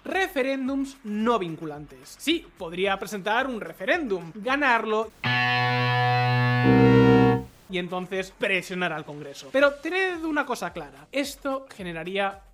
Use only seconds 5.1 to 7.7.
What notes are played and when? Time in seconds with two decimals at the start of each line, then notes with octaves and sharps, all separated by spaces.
5.25 B2 B3
6.64 C2 A#4